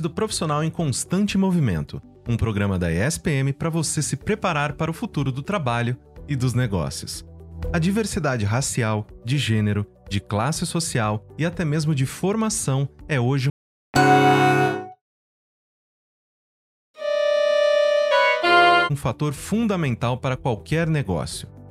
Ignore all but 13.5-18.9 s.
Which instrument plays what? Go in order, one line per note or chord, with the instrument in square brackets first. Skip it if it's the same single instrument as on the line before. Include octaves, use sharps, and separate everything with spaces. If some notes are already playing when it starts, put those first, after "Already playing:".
[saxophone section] G#2 F#4 [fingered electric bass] C#3 [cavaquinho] F#5
[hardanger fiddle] D5 D#5
[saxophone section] B4 C#5
[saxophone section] E2 F4 [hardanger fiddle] C6